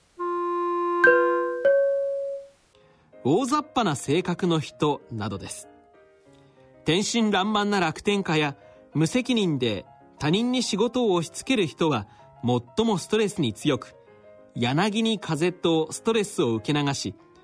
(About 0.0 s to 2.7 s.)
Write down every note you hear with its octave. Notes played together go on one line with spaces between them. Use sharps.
F4
B4 G6
C#5